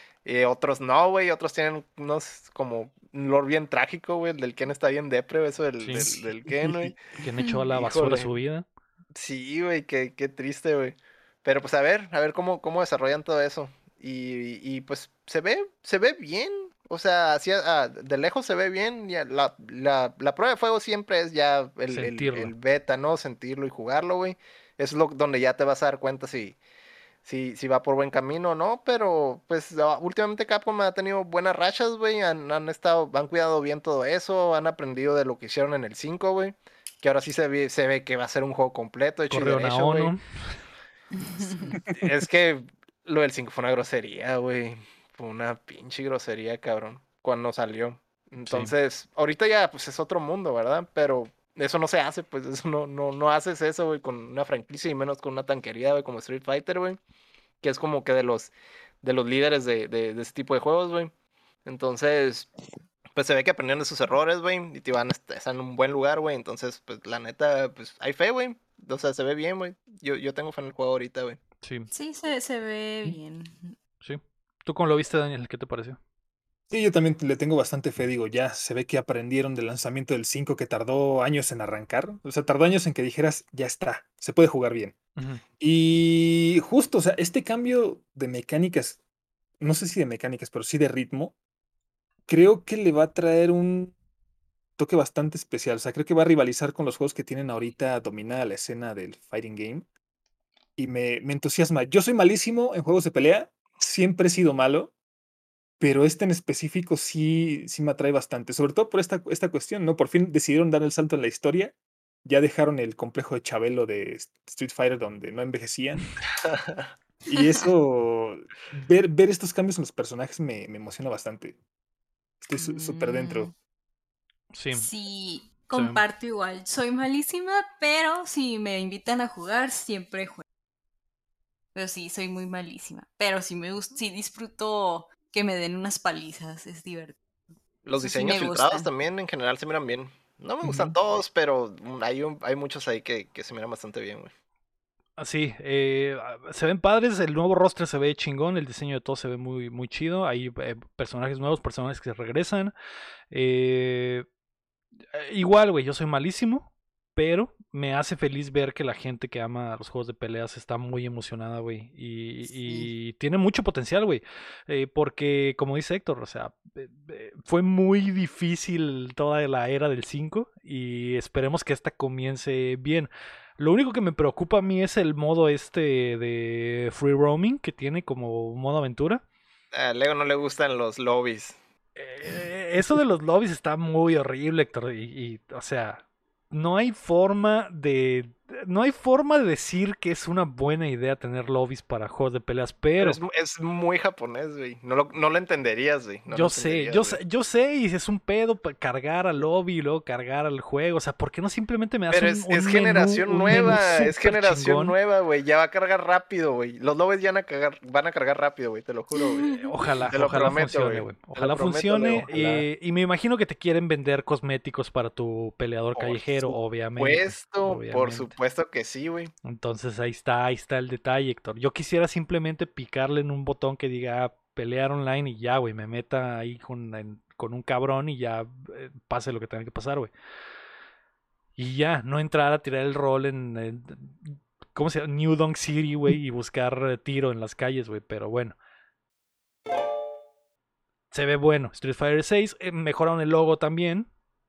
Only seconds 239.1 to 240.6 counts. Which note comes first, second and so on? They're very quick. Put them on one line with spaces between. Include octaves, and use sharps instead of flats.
A4 F5 C5 G#5 D5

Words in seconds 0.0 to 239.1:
Eh, otros no, güey. Otros tienen unos como un lore bien trágico, güey. El del Ken está bien depre, eso del, Sí. del, del Ken, güey. Que han hecho a la basura Híjole. su vida. Sí, güey, qué, qué triste, güey. Pero pues a ver, a ver cómo, cómo desarrollan todo eso. Y, y, pues se ve, se ve bien. O sea, así a- de lejos se ve bien. Ya, la, la, la prueba de fuego siempre es ya el, el- el beta, ¿no? Sentirlo y jugarlo, güey. Es lo donde ya te vas a dar cuenta si, si, si va por buen camino o no. Pero pues ah, últimamente Capcom ha tenido buenas rachas, güey. Han, han estado, han cuidado bien todo eso. Han aprendido de lo que hicieron en el 5, güey. Que ahora sí se ve, se ve que va a ser un juego completo, hecho Correo a derecho, güey. Es que lo del 5 fue una grosería, güey. Fue una pinche grosería, cabrón. Cuando salió. Entonces, ahorita ya, pues es otro mundo, ¿verdad? Pero eso no se hace, pues eso no, no, no haces eso, güey, con una franquicia y menos con una tanquería, güey, como Street Fighter, güey. Que es como que de los, de los líderes de, de, de ese tipo de juegos, güey. Entonces, pues se ve que aprendieron de sus errores, güey. Y te van a estar en un buen lugar, güey. Entonces, pues la neta, pues hay fe, güey. O sea, se ve bien, güey. Yo, yo tengo fe en el juego ahorita, güey. Sí, Sí, se, se ve bien. sí. ¿Tú cómo lo viste, Daniel? ¿Qué te pareció? Sí, yo también le tengo bastante fe, digo, ya se ve que aprendieron del lanzamiento del 5 que tardó años en arrancar, o sea, tardó años en que dijeras, ya está, se puede jugar bien. Y justo, o sea, este cambio de mecánicas, no sé si de mecánicas, pero sí de ritmo, creo que le va a traer un toque bastante especial, o sea, creo que va a rivalizar con los juegos que tienen ahorita dominada la escena del fighting game. Y me, me entusiasma. Yo soy malísimo en juegos de pelea, siempre he sido malo, pero este en específico sí, sí me atrae bastante, sobre todo por esta, esta cuestión, ¿no? Por fin decidieron dar el salto en la historia, ya dejaron el complejo de Chabelo de Street Fighter donde no envejecían. Y eso, ver, ver estos cambios en los personajes me, me emociona bastante. Estoy su- súper dentro. Mm, Sí. Sí, comparto igual. Soy malísima, pero si me invitan a jugar, siempre juego. Pero sí, soy muy malísima. Pero sí me gusta, sí disfruto que me den unas palizas, es divertido. Los sí diseños filtrados gustan. también en general se miran bien. No me gustan todos, pero hay, un- hay muchos ahí que, que se miran bastante bien, güey. Así, eh, se ven padres, el nuevo roster se ve chingón, el diseño de todo se ve muy, muy chido. Hay eh, personajes nuevos, personajes que regresan. Eh, igual, güey, yo soy malísimo, pero me hace feliz ver que la gente que ama los juegos de peleas está muy emocionada, güey. Y, y tiene mucho potencial, güey. Eh, porque, como dice Héctor, o sea, eh, eh, fue muy difícil toda la era del 5 y esperemos que esta comience bien. Lo único que me preocupa a mí es el modo este de free roaming que tiene como modo aventura. A Leo no le gustan los lobbies. Eh, eso de los lobbies está muy horrible, Héctor. Y, y, o sea, no hay forma de. No hay forma de decir que es una buena idea tener lobbies para juegos de peleas, pero. Pero es, es muy japonés, güey. No lo, no lo entenderías, güey. No yo sé, yo sé, yo sé, y es un pedo cargar al lobby y luego cargar al juego. O sea, ¿por qué no simplemente me hace Pero un, es, un es menú- generación un nueva, es generación chingón? nueva, güey. Ya va a cargar rápido, güey. Los lobbies ya van a cargar, van a cargar rápido, güey, te lo juro, güey. Ojalá, Te lo ojalá prometo, funcione, güey. Ojalá prometo, funcione. Ojalá. y me imagino que te quieren vender cosméticos para tu peleador Por callejero, obviamente. Supuesto, por obviamente. Supuesto que sí, güey. Entonces ahí está, ahí está el detalle, Héctor. Yo quisiera simplemente picarle en un botón que diga ah, pelear online y ya, güey, me meta ahí con, un cabrón y ya eh, pase lo que tenga que pasar, güey. Y ya, no entrar a tirar el rol en, en- ¿cómo se llama? New Donk City, güey, y buscar eh, tiro en las calles, güey, pero bueno.